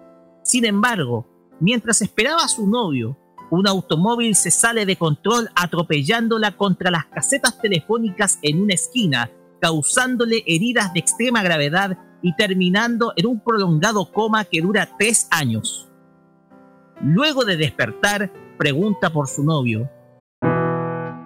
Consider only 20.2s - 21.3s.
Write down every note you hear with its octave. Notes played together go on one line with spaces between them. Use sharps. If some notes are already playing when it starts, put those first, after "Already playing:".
B2 E3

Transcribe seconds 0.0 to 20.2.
Sin embargo, mientras esperaba a su novio, un automóvil se sale de control atropellándola contra las casetas telefónicas en una esquina, causándole heridas de extrema gravedad y terminando en un prolongado coma que dura tres años. Luego de despertar, pregunta por su novio.